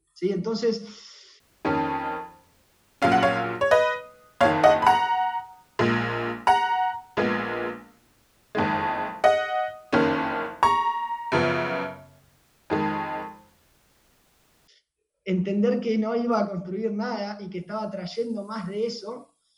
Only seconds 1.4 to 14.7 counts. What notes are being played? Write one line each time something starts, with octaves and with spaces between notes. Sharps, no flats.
F2 D#3 A#3 C#4
A#1 A#2 F#3 C#4 F5
F#5
C#5 F5
C#5
B4 D#5
F#1 F2 D#3 C#5 F5
D#5 F#5
B5
F#5 A#5
A#1 A#2 G#3
F#5 A#5
A#1 A#2 G#3 B3
F#1 F2 D#3 G#3
D#5 F#5
F#1 F2 D#3 A#3 C#4
A#5 C#6
F#2 C#3 F3 B3
F2 D#3 G#3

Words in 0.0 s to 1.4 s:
¿sí? Entonces,